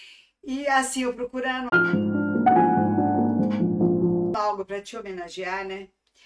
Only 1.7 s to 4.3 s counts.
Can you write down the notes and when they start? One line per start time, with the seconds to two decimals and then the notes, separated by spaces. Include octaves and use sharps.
1.72 F3 F6
1.93 G#2
2.14 D4
2.35 A#3
2.46 F#5
2.55 F3 G#5
2.77 G#2
2.98 D4
3.18 A#3
3.39 G#2
3.60 A#1
3.80 A#1
4.01 F3